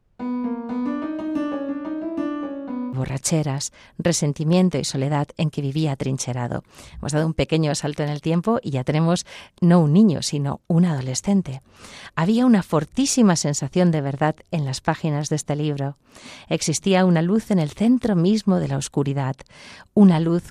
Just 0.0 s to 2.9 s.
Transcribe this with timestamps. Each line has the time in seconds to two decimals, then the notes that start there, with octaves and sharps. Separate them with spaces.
0.19 B3
0.44 A#3
0.69 B3
0.86 D4
1.02 D#4
1.19 D#4
1.35 D4
1.52 C#4
1.68 D4
1.85 D#4
2.02 E4
2.17 D4
2.43 C#4
2.67 B3